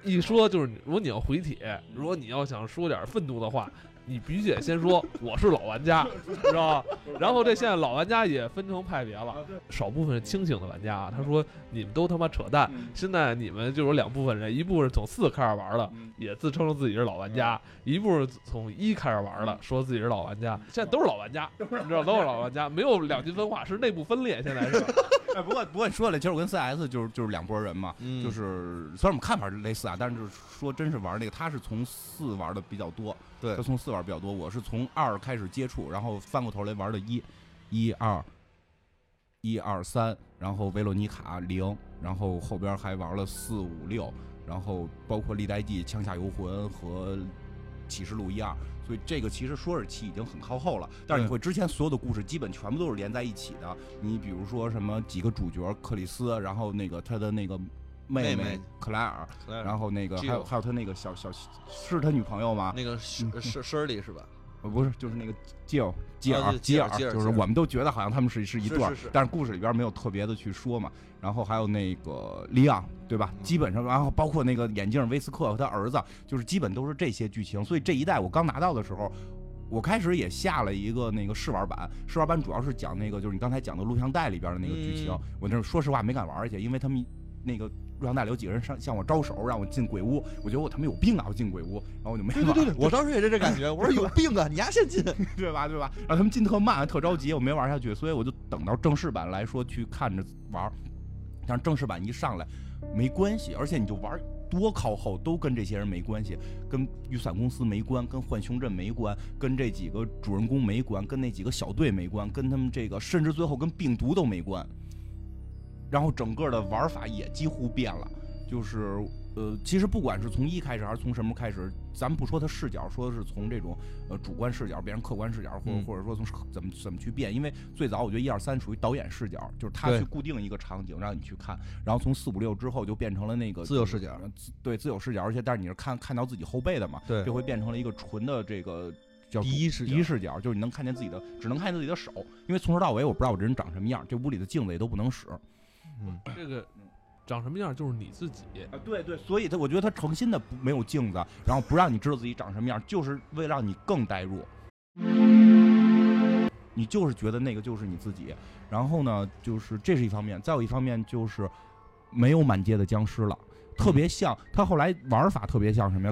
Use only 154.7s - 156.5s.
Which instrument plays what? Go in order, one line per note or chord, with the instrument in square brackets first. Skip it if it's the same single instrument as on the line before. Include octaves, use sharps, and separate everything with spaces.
[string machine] F3 A3 C4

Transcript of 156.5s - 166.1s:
你就是觉得那个就是你自己。然后呢，就是这是一方面，再有一方面就是没有满街的僵尸了。特别像他后来玩法特别像什么呀？